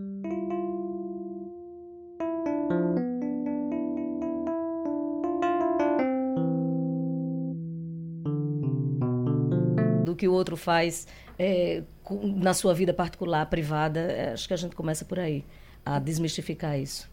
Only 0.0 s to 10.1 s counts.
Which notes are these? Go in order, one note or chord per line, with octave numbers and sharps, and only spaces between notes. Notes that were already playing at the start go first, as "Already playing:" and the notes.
Already playing: G3
E4
F4
F4
E4
D4
F3
B3
D4
D4
E4
E4
E4
E4
D4
F4
F4
E4
D4
C4
E3
D3
C3
B2
D3
F3
A3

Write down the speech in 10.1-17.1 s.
do que o outro faz é, com- na sua vida particular, privada, é, acho que a gente começa por aí, a desmistificar isso.